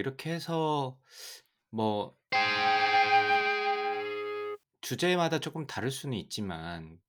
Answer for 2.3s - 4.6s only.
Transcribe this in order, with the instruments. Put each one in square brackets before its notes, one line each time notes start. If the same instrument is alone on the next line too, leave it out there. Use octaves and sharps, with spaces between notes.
[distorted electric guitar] G#4 C5 [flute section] G5